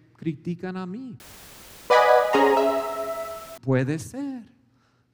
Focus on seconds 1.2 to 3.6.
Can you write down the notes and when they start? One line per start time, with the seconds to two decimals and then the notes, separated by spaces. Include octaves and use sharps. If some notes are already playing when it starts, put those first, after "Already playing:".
1.90 B4 D5 D#5 F#5 G#5 B5
2.33 C#4 G#4 C5 A#5
2.57 E5